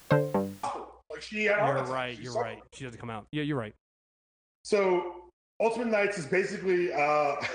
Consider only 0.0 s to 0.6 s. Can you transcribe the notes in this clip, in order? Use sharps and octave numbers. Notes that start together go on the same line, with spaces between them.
D3 C5
G2